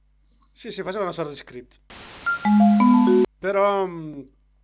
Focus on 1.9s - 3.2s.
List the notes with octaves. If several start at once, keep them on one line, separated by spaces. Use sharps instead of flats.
F6
G#3
F5
B3
A5
F#4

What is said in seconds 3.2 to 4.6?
Però mm,